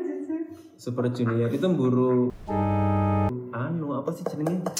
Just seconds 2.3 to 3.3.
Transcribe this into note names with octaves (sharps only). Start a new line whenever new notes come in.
G2 G3 D#4 G#4 A4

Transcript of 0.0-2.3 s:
Super Junior itu mburu